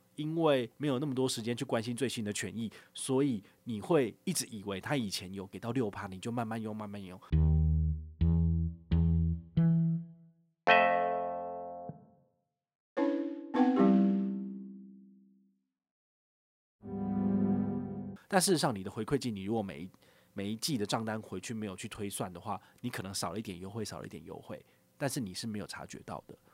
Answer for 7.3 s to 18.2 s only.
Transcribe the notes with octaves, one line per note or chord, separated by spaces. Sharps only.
D#2
E2
E2
E3
F2 A3 D#5 E5
C#4 D4 E4 B4 C#5
B3 C4 D#4 B4 F#5 G5
F3 G3 C4 E4 G4
D2 G#2 F3 G3 G#3 B3